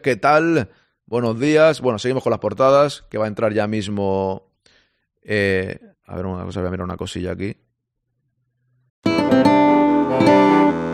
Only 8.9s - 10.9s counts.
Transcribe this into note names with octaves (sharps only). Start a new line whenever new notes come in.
E2 E4
D4
C3
C4
G3 D4
E2
E2
C3
E4
G3 D4
E2
E2